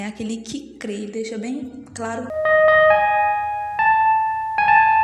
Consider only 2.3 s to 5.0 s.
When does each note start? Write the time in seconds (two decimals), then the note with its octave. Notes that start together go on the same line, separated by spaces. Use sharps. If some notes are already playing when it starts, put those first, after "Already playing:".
Already playing: D#5
2.45 D#5
2.68 D#5
2.90 G#5
3.79 A5
4.58 G#5
4.68 A5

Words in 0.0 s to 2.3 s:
aquele que crê, deixa bem claro